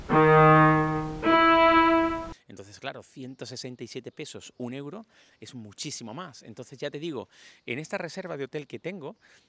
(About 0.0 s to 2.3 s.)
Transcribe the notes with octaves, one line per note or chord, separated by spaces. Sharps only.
D#3
E4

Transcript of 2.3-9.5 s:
Entonces, claro, 167 pesos, un euro, es muchísimo más. Entonces, ya te digo, en esta reserva de hotel que tengo,